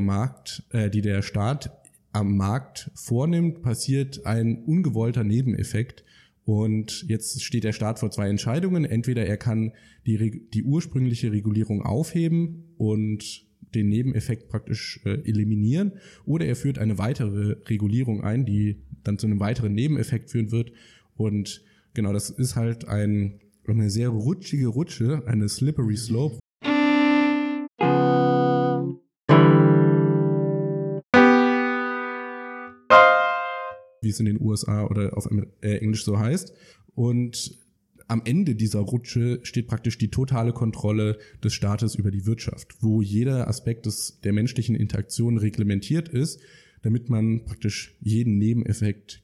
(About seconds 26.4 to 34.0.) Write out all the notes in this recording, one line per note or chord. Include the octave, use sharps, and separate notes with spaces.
C4 D4
C#3 F3 B3 G#4
D3 E3 G3
B3 G4
C5 D#5 F5 C6